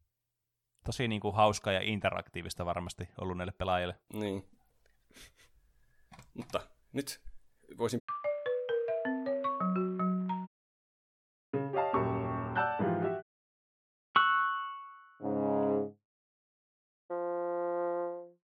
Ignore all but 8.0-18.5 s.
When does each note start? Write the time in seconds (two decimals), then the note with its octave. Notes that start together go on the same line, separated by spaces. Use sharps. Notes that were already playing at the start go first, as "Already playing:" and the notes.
8.09 D6
8.24 D5
8.46 B4
8.69 A#4
8.88 E5
9.05 C4
9.26 C#5
9.44 C#6
9.60 F#3
9.76 F#4
10.00 F#3
10.29 A#5
11.53 C#3
11.73 G4 C#5 D#5 F5 A5
11.93 D#1 F#2 G4 C#6
12.55 D5 F#5 A5 E6 F#6 G6
12.79 G#2 E3 F3 F4 G4
13.02 F#4 G4 E5
14.16 C#6 E6 F#6
15.22 G#2 C#3
17.10 F3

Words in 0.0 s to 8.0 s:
Tosi niin kuin hauskaa ja interaktiivista varmasti ollut näille pelaajille. Niin. Mutta nyt voisin